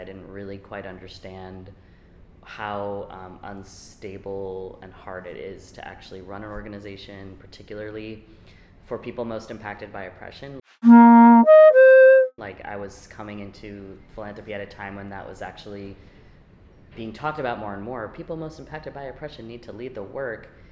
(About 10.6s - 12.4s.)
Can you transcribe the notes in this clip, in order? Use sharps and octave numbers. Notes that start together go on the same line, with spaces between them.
A#3
D#5
C5